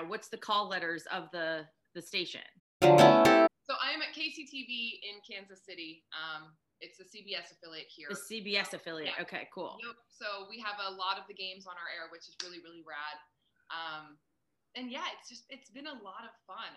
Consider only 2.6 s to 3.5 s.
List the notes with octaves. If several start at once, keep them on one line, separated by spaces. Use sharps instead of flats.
D3 F3 F#3
A3 B3 C#4 E4
C4 E4 G4 A4